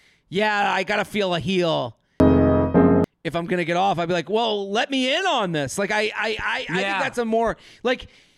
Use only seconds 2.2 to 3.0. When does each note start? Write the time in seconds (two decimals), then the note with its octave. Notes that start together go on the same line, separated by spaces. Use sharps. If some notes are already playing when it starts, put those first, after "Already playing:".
Already playing: F1 F2 D#3 G#3 D#5
2.74 F#1 F#2 F3 G#3 C4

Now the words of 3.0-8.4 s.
if I'm gonna get off. I'd be like, well, let me in on this. Like, I, I, I, I think that's a more like.